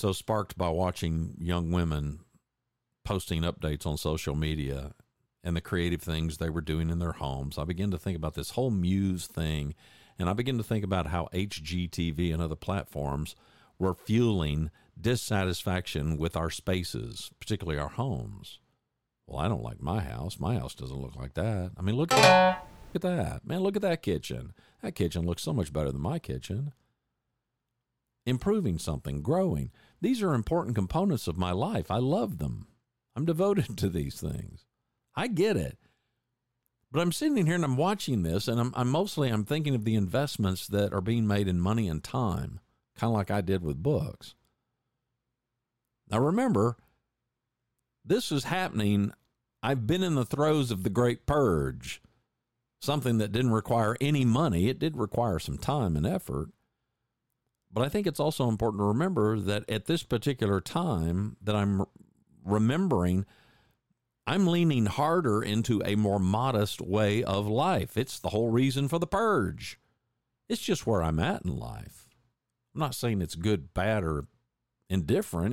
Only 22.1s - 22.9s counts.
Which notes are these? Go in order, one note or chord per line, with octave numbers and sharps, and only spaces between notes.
C4
A3
F#3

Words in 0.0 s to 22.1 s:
so, sparked by watching young women posting updates on social media and the creative things they were doing in their homes, I began to think about this whole Muse thing. And I began to think about how HGTV and other platforms were fueling dissatisfaction with our spaces, particularly our homes. Well, I don't like my house. My house doesn't look like that. I mean, look